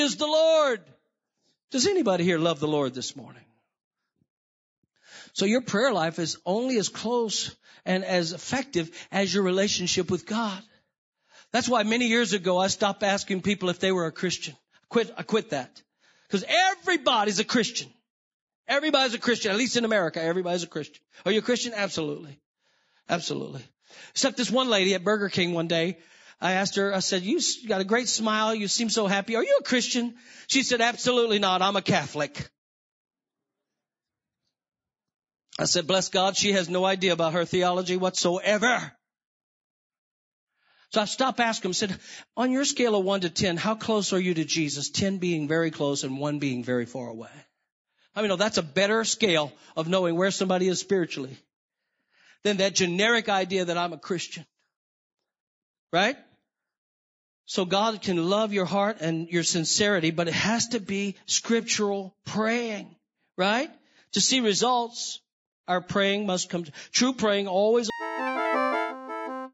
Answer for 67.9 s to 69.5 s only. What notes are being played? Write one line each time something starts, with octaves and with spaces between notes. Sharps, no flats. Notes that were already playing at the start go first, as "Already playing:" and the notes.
Already playing: A#5
E4 A4
C4 A5
G5
E4 A4 F5
E5
C4 D5
E4 A4 F5
C4
E4 A4
C4